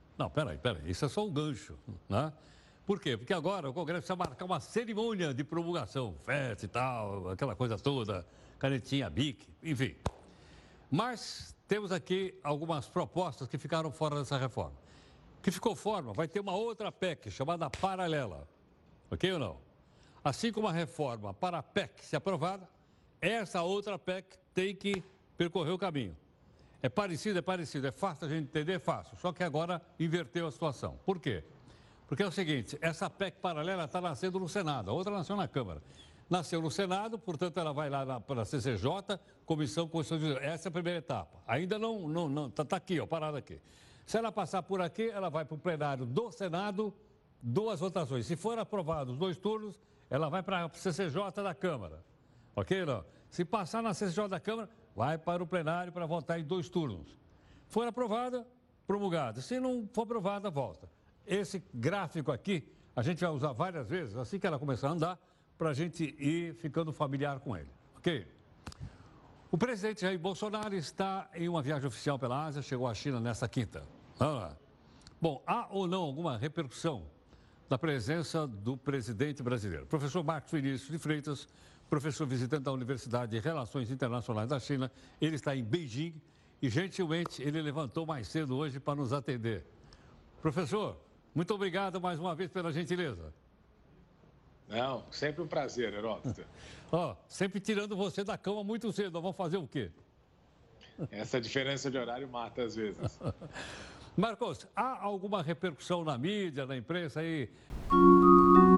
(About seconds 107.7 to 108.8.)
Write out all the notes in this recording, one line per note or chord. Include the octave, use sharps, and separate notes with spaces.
F#3 C#4 F4 C#6
D#6
C#6
F#3 C4 F#4 C#6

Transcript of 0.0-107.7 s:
Não, peraí, peraí. Isso é só um gancho, né? Por quê? Porque agora o Congresso precisa marcar uma cerimônia de promulgação, festa e tal, aquela coisa toda, canetinha, bique, enfim. Mas temos aqui algumas propostas que ficaram fora dessa reforma. Que ficou fora, vai ter uma outra PEC chamada paralela. Ok ou não? Assim como a reforma para a PEC se aprovada, essa outra PEC tem que percorrer o caminho. É parecido, é parecido, é fácil a gente entender, é fácil. Só que agora inverteu a situação. Por quê? Porque é o seguinte, essa PEC paralela está nascendo no Senado, a outra nasceu na Câmara. Nasceu no Senado, portanto, ela vai lá para a CCJ, Comissão Constitucional. Essa é a primeira etapa. Ainda não, não, não está tá aqui, ó, parada aqui. Se ela passar por aqui, ela vai para o plenário do Senado, duas votações. Se for aprovado os dois turnos, ela vai para a CCJ da Câmara. Ok, não? Se passar na CCJ da Câmara, vai para o plenário para votar em dois turnos. For aprovada, promulgada. Se não for aprovada, volta. Esse gráfico aqui, a gente vai usar várias vezes, assim que ela começar a andar, para a gente ir ficando familiar com ele. Ok? O presidente Jair Bolsonaro está em uma viagem oficial pela Ásia, chegou à China nesta quinta. Lá. Bom, há ou não alguma repercussão da presença do presidente brasileiro? Professor Marcos Vinícius de Freitas, professor visitante da Universidade de Relações Internacionais da China, ele está em Beijing e, gentilmente, ele levantou mais cedo hoje para nos atender. Professor, muito obrigado mais uma vez pela gentileza. Não, sempre um prazer, Heródoto. Ó, oh, sempre tirando você da cama muito cedo. Nós vamos fazer o quê? Essa diferença de horário mata às vezes. Marcos, há alguma repercussão na mídia, na imprensa aí,